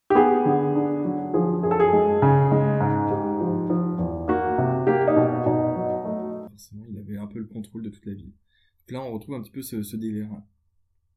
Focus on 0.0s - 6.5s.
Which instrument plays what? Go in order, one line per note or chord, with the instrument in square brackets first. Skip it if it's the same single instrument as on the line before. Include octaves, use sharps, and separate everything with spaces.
[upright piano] G4
B3 G#4
D3
D4
F#3
F3 G#4
F#2 G#4
A4
G#4
G#3
C#3
G#3
G#2
G#2 G4
F3
F3
E2
A#3 F#4
C3
A#3 G4
D#4
B2
B2 D#4
F#3
A3